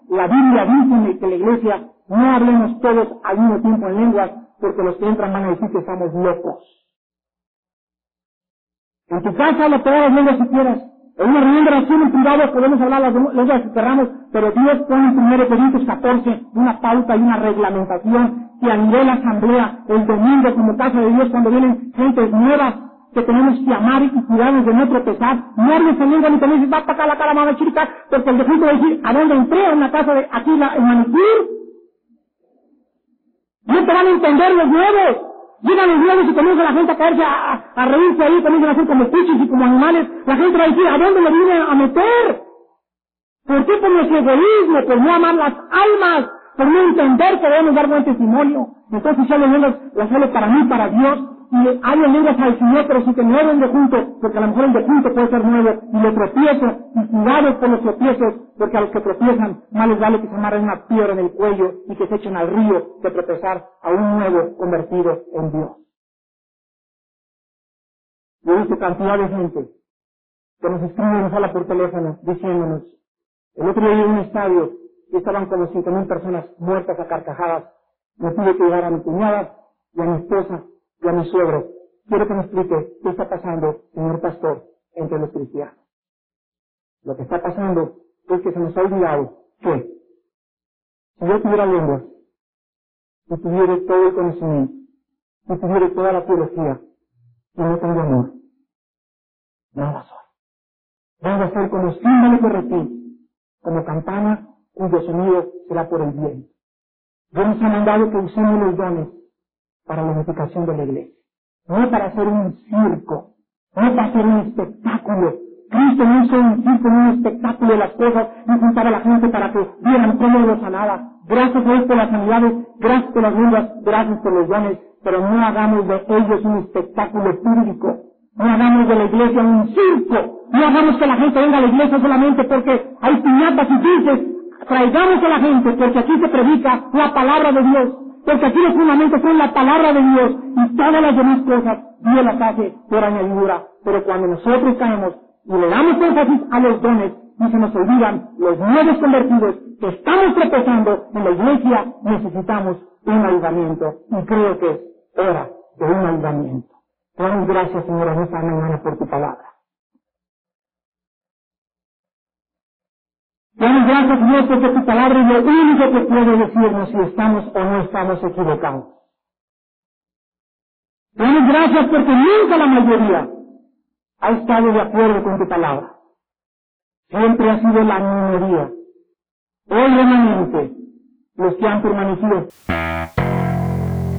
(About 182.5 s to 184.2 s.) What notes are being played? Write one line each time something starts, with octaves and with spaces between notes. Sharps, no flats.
E2
F1